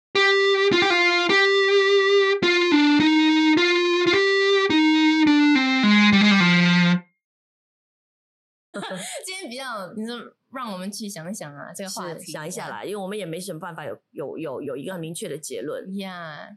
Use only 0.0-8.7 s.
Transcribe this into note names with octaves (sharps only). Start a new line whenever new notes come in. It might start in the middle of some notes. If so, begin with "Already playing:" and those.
G4
F4
G4
F4
G4
F4
D4
D#4
F4
F4
G4
D#4
D4
C4
G#3
G3
G#3
G3
F3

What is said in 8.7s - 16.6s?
今天比较，你说让我们去想一想啊，这个话是题想一下啦，因为我们也没什么办法有有有有一个很明确的结论。呀。